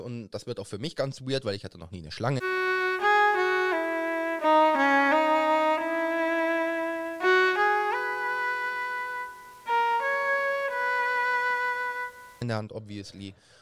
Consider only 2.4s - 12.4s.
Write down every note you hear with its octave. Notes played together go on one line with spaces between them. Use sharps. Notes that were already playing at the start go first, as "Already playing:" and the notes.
Already playing: F#4
G#4
F#4
E4
D#4
C#4
D#4
E4
F#4
G#4
B4
A#4
C#5
B4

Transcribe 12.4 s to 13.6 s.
in der Hand, obviously.